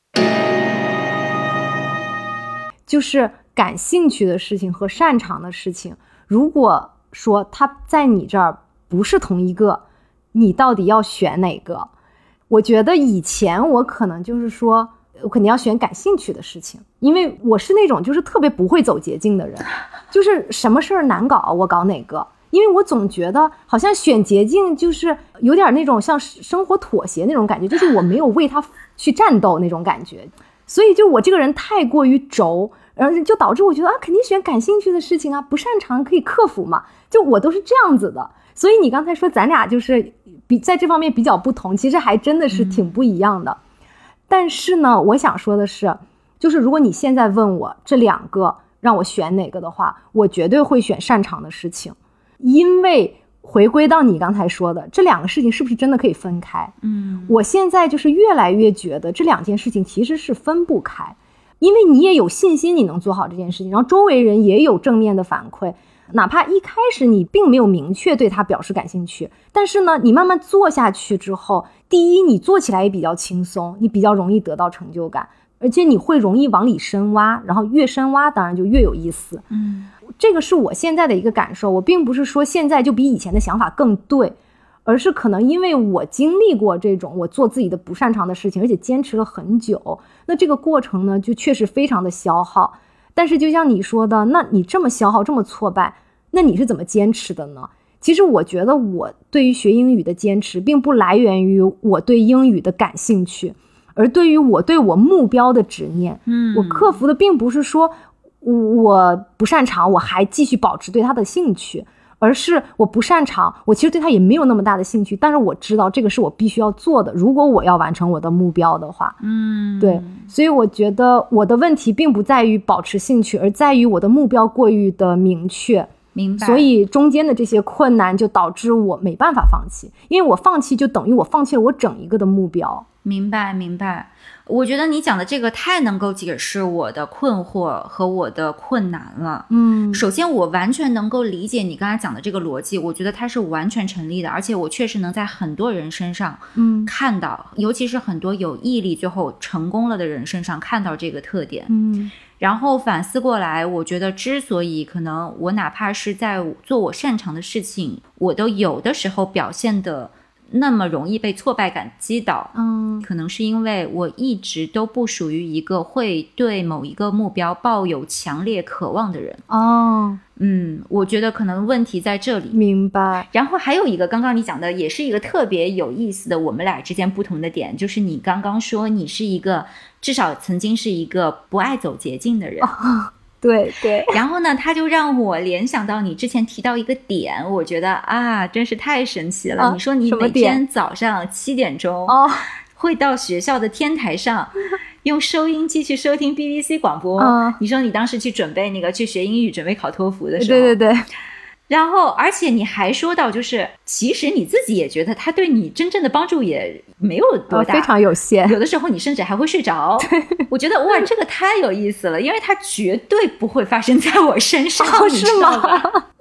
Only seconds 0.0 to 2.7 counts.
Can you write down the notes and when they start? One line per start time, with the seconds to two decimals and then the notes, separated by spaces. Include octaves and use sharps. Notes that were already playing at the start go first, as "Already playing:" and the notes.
0.16 A#2 C#3 F#3 G3 A3 E4 D#5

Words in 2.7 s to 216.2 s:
就是感兴趣的事情和擅长的事情，如果说它在你这儿不是同一个。你到底要选哪个？我觉得以前我可能就是说，我肯定要选感兴趣的事情，因为我是那种就是特别不会走捷径的人，就是什么事儿难搞我搞哪个，因为我总觉得好像选捷径就是有点那种像生活妥协那种感觉，就是我没有为他去战斗那种感觉，所以就我这个人太过于轴，然后就导致我觉得啊，肯定选感兴趣的事情啊，不擅长可以克服嘛，就我都是这样子的。所以你刚才说咱俩就是比在这方面比较不同，其实还真的是挺不一样的。但是呢，我想说的是，就是如果你现在问我这两个让我选哪个的话，我绝对会选擅长的事情，因为回归到你刚才说的这两个事情是不是真的可以分开？嗯，我现在就是越来越觉得这两件事情其实是分不开，因为你也有信心你能做好这件事情，然后周围人也有正面的反馈。哪怕一开始你并没有明确对他表示感兴趣，但是呢，你慢慢做下去之后，第一，你做起来也比较轻松，你比较容易得到成就感，而且你会容易往里深挖，然后越深挖，当然就越有意思。嗯，这个是我现在的一个感受。我并不是说现在就比以前的想法更对，而是可能因为我经历过这种我做自己的不擅长的事情，而且坚持了很久，那这个过程呢，就确实非常的消耗。但是就像你说的，那你这么消耗，这么挫败，那你是怎么坚持的呢？其实我觉得我对于学英语的坚持，并不来源于我对英语的感兴趣，而对于我对我目标的执念。嗯，我克服的并不是说我不擅长，我还继续保持对它的兴趣。而是我不擅长，我其实对他也没有那么大的兴趣，但是我知道这个是我必须要做的。如果我要完成我的目标的话，嗯，对，所以我觉得我的问题并不在于保持兴趣，而在于我的目标过于的明确，明白。所以中间的这些困难就导致我没办法放弃，因为我放弃就等于我放弃了我整一个的目标。明白，明白。我觉得你讲的这个太能够解释我的困惑和我的困难了。嗯，首先我完全能够理解你刚才讲的这个逻辑，我觉得它是完全成立的，而且我确实能在很多人身上，嗯，看到，尤其是很多有毅力最后成功了的人身上看到这个特点。嗯，然后反思过来，我觉得之所以可能我哪怕是在做我擅长的事情，我都有的时候表现的。那么容易被挫败感击倒，嗯，可能是因为我一直都不属于一个会对某一个目标抱有强烈渴望的人。哦，嗯，我觉得可能问题在这里。明白。然后还有一个，刚刚你讲的也是一个特别有意思的，我们俩之间不同的点，就是你刚刚说你是一个至少曾经是一个不爱走捷径的人。对对，然后呢，他就让我联想到你之前提到一个点，我觉得啊，真是太神奇了。你说你每天早上七点钟哦，会到学校的天台上 用收音机去收听 BBC 广播。你说你当时去准备那个去学英语，准备考托福的时候，对对对。然后，而且你还说到，就是其实你自己也觉得他对你真正的帮助也没有多大，非常有限。有的时候你甚至还会睡着。我觉得哇，这个太有意思了，因为它绝对不会发生在我身上，是吗？